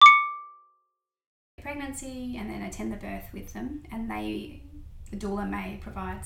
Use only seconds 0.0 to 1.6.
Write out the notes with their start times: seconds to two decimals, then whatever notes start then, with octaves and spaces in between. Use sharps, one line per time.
0.02 D6 C#7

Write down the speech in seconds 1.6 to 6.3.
pregnancy and then attend the birth with them. And they, the doula may provide